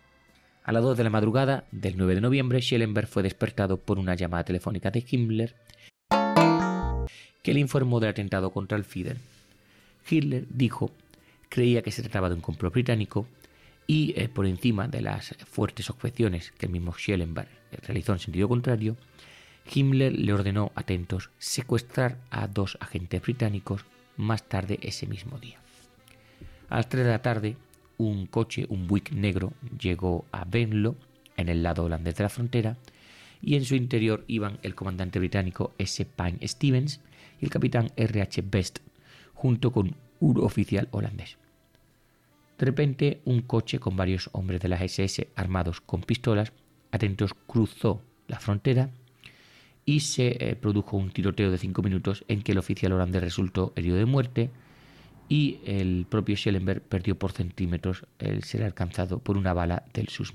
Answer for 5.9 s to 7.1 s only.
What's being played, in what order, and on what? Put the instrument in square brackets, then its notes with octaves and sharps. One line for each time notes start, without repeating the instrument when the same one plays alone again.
[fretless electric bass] G#3 [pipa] C#4 A4 [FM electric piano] F4
[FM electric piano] E3 [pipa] A#3 E4 [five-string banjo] D4
[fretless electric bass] F#3 [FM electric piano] G#4 A#4
[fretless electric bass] B1